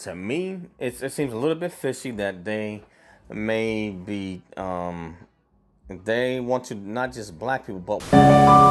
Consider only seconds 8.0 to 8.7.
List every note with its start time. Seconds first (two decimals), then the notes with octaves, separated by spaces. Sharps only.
8.12 C#2 C#3 G#3 D5 F#5
8.29 D5 F#5
8.47 B5 D6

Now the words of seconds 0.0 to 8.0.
to me, it, it seems a little bit fishy that they may be, um, they want to not just black people, but